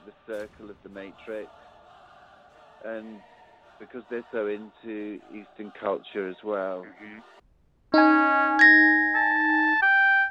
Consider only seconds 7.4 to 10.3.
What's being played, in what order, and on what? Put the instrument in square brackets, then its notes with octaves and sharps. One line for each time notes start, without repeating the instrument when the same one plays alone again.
[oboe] C#4 [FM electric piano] D#4 G#5
[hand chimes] G#6 A#6
[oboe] A5
G5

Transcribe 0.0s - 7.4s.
the circle of the Matrix, and because they're so into Eastern culture as well, hmm